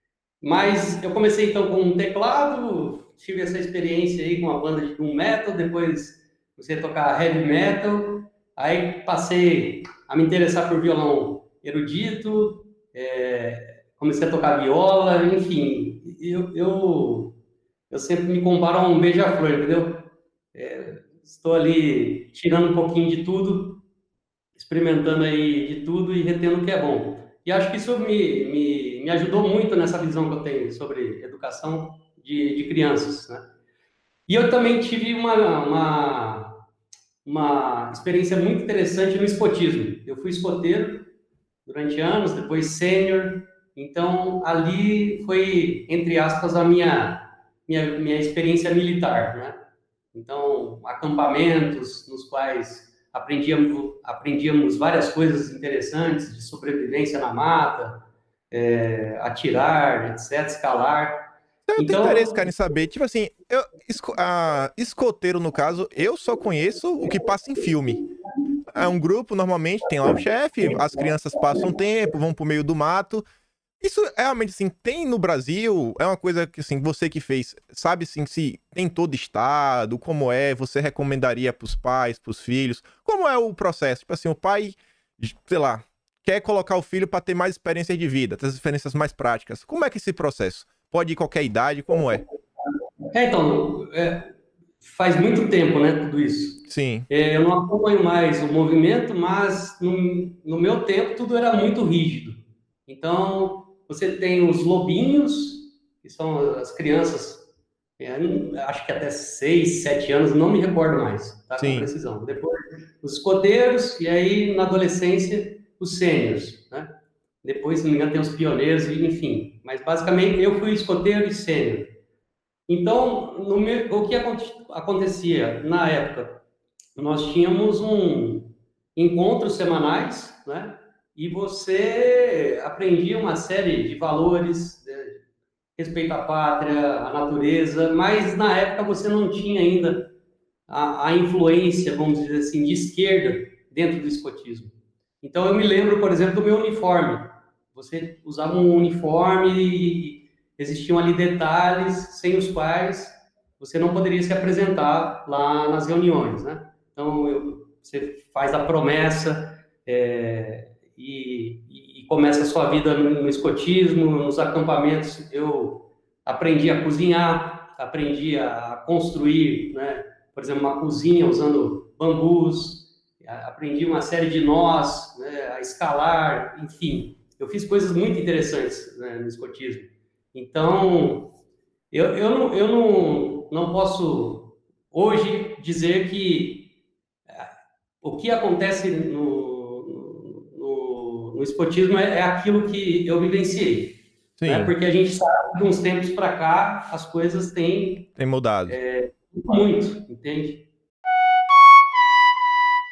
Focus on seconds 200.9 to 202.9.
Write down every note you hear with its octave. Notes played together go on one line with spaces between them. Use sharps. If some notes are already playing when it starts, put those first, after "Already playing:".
F#5
C#6
B5
B5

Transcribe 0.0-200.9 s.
Mas eu comecei então com um teclado, tive essa experiência aí com a banda de doom metal, depois comecei a tocar heavy metal, aí passei a me interessar por violão erudito, é, comecei a tocar viola, enfim, eu, eu, eu sempre me comparo a um beija-flor, entendeu? É, estou ali tirando um pouquinho de tudo, experimentando aí de tudo e retendo o que é bom. E acho que isso me, me, me ajudou muito nessa visão que eu tenho sobre educação de, de crianças, né? E eu também tive uma, uma, uma experiência muito interessante no escotismo. Eu fui escoteiro durante anos, depois sênior, então ali foi, entre aspas, a minha, minha, minha experiência militar, né? Então, acampamentos nos quais aprendíamos, aprendíamos várias coisas interessantes de sobrevivência na mata, é, atirar, etc., escalar. Eu então, tenho interesse, cara, em saber, tipo assim, eu, esco, a, escoteiro, no caso, eu só conheço o que passa em filme. É um grupo, normalmente, tem lá o chefe, as crianças passam tempo, vão pro meio do mato. Isso realmente, assim, tem no Brasil? É uma coisa que, assim, você que fez, sabe, assim, se tem todo estado, como é, você recomendaria pros pais, pros filhos? Como é o processo? Tipo assim, o pai, sei lá, quer colocar o filho para ter mais experiências de vida, ter experiências mais práticas. Como é que esse processo? Pode ir qualquer idade, como é? É, então, é, faz muito tempo, né, tudo isso. Sim. É, eu não acompanho mais o movimento, mas no, no meu tempo tudo era muito rígido. Então, você tem os lobinhos, que são as crianças, é, acho que até 6, 7 anos, não me recordo mais, tá, Sim. com precisão. Depois, os escoteiros, e aí, na adolescência, os sêniors, né? Depois, se não me engano, tem os pioneiros, enfim. Mas, basicamente, eu fui escoteiro e sênior. Então, meu, o que acontecia na época? Nós tínhamos um encontros semanais, né? E você aprendia uma série de valores, de respeito à pátria, à natureza, mas na época você não tinha ainda a, a influência, vamos dizer assim, de esquerda dentro do escotismo. Então eu me lembro, por exemplo, do meu uniforme. Você usava um uniforme e existiam ali detalhes sem os quais você não poderia se apresentar lá nas reuniões, né? Então, eu, você faz a promessa é, e, e, começa a sua vida no, escotismo, nos acampamentos. Eu aprendi a cozinhar, aprendi a construir, né? Por exemplo, uma cozinha usando bambus, aprendi uma série de nós, né? a escalar, enfim. Eu fiz coisas muito interessantes né, no escotismo. Então, eu, eu, não, eu não, não posso hoje dizer que é, o que acontece no, no, no esportismo é, é, aquilo que eu vivenciei. Né? Porque a gente sabe que uns tempos para cá as coisas têm... Tem mudado. É, muito, entende?